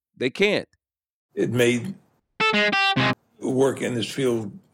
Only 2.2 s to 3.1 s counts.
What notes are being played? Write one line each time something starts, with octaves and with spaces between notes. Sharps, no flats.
A4
G#3
G4
C3 G#3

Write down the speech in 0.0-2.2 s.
they can't. It made